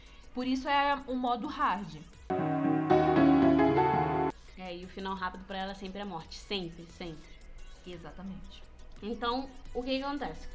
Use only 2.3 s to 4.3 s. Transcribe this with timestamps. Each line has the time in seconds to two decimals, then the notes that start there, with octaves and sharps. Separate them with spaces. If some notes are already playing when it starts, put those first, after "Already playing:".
Already playing: F#2 D#4 F#4
2.38 D#3
2.64 D#3
2.90 D#2 D#4 F#4
3.07 F#4
3.16 D#2 C#4 E4
3.42 D#2 C#4 E4
3.59 E4 G#4
3.68 C#3
3.76 F#4 A4
3.93 D#2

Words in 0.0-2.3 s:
Por isso é o modo hard.